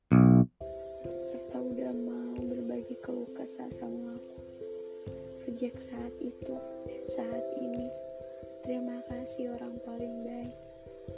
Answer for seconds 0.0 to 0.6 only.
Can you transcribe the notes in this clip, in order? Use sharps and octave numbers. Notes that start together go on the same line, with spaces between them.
B1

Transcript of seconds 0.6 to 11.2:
serta udah mau berbagi keluh kesah sama aku. Sejak saat itu saat ini terima kasih orang paling baik.